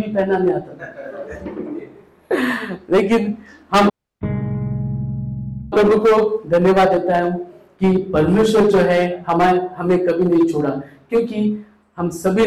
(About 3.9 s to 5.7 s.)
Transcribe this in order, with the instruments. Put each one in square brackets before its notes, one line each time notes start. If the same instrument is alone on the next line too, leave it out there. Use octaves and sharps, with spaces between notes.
[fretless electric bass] C2 A2 D#3 G#3